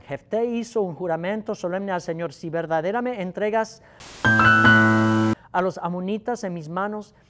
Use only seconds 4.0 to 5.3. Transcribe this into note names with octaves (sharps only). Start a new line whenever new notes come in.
A2 G6
E6
F#6
A2 F#6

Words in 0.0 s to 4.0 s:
Jefté hizo un juramento solemne al Señor, si verdaderamente entregas